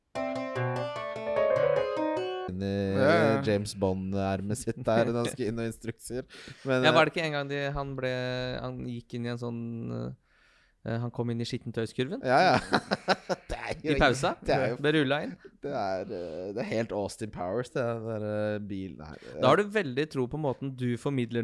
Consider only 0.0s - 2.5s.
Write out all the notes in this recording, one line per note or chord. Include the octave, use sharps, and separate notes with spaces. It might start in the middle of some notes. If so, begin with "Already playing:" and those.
C4 D5 E5
C4
B2
D4
A3
A3
D5
G#3 C#5 D#5
C5 D5
D3
B4 C#5
G#4 C5 D5
D#4
F#4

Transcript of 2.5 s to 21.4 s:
inn i Ja, ja. James Bond-ermet sitt der når han skulle inn og instrukser. Men, Ja, var det ikke en gang de, han ble Han gikk inn i en sånn uh, Han kom inn i skittentøyskurven Ja, ja. jo i pausa. Det er jo Ble rulla inn. det er, eh, det er helt Austin Powers, det der bilen her. Eh, Da har du veldig tro på måten du formidler